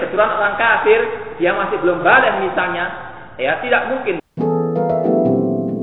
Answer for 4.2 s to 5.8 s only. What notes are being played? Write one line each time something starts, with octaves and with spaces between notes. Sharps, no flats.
E3 G3 B3 C#4 G#4 A4
G3 A#4 B4 F5
G#4 D5 E5
F#3 A3 B3 D4 E4 G4
A#2 D#3 F#3 C4 F4 G4
G#3 A3